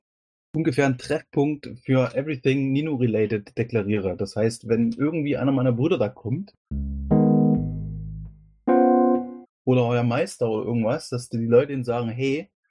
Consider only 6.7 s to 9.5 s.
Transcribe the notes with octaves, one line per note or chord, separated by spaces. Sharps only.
C#2
D#3 G#3 B3
G#1
B3 C#4 F4 C5 F#5